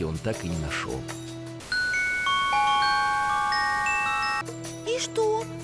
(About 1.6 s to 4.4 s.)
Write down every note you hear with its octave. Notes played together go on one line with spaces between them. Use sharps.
F#6
C#7
C#6
G#5
C#6
G6
D6
A#6
E7
E6
A#6